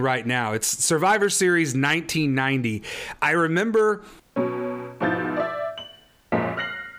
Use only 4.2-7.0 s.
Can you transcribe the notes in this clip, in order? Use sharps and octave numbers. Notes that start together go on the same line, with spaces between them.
B2 F#3 C#4
G#2 B2 F3 E4 G6 A6
D5 E5
F#7
F#2 A#2 F3 G#3 A#4 B6
F6 F#6 A#6 C7 F#7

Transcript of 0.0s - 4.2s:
right now. It's Survivor Series 1990. I remember